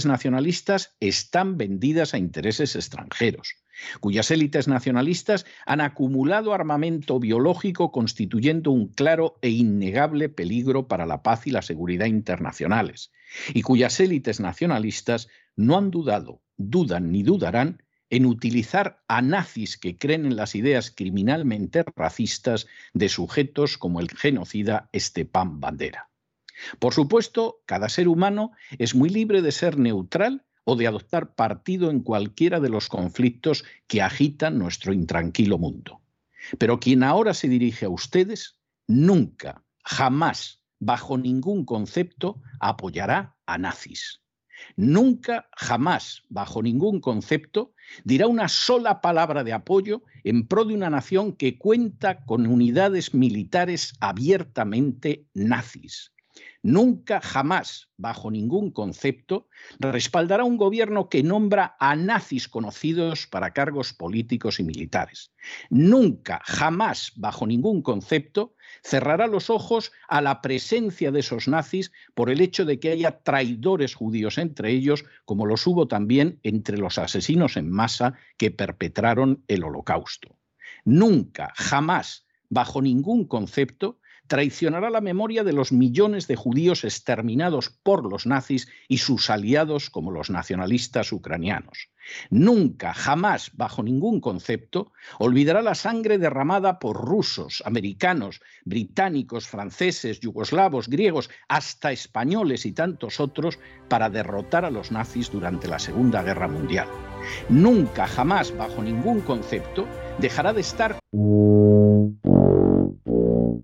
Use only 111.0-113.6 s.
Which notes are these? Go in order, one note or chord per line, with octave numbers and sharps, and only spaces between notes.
G#2
F#1
A#1